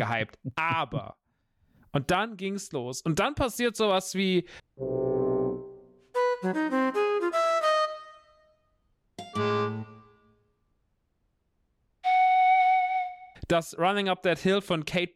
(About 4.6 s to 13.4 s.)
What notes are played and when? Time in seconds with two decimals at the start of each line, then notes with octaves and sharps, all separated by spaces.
4.80 B1 C3
6.15 B4
6.42 F#3
6.54 D#4
6.71 C4
6.95 G#4
7.21 F4
7.32 E5
7.62 D#5
9.18 F5
9.35 A2 G#3 D6
12.04 F#5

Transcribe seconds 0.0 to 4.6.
gehypt. Aber. Und dann ging's los. Und dann passiert sowas wie,